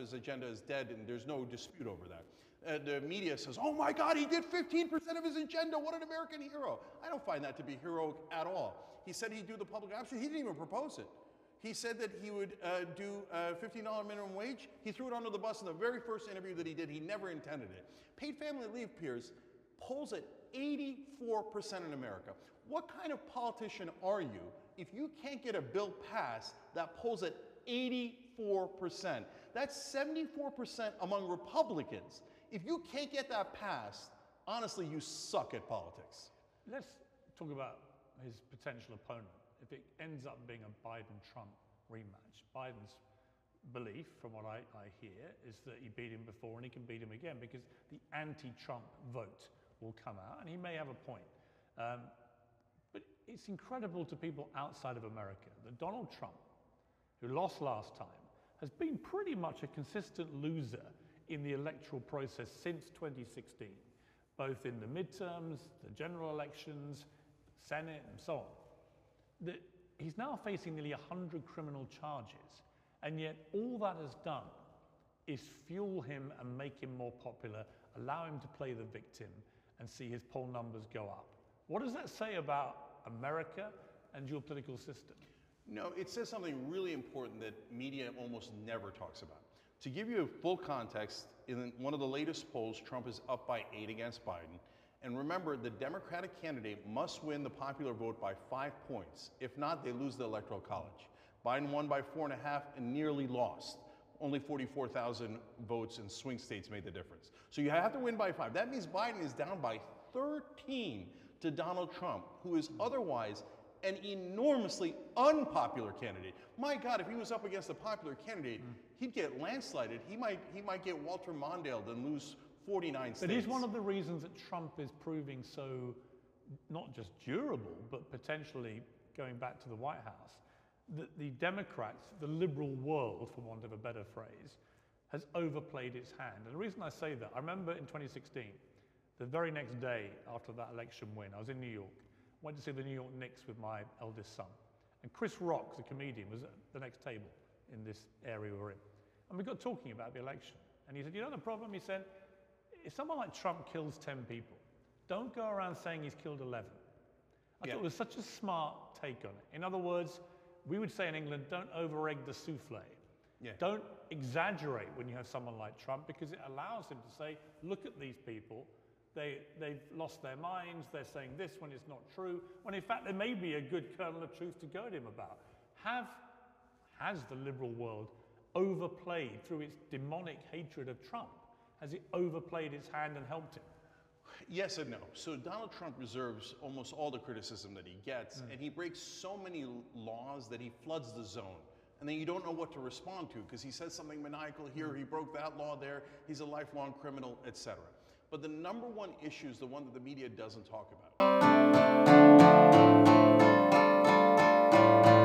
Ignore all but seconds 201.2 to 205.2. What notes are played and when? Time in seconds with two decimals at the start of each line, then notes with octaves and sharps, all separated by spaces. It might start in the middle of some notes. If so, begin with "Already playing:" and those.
Already playing: G3 C4 G4
201.41 C3 A3 D4
201.73 C3 A3 D4
202.06 D3 F3 A3 D4
202.39 D3 F3 A3 D4
202.72 A2 A3 C4
203.05 A2 A3 C4
203.39 G3 F4 A4
203.72 G3 F4 A4
204.04 G3 F4 A4
204.37 G3 F4 A4
204.72 A2 G3 F4
205.03 A2 G3 F4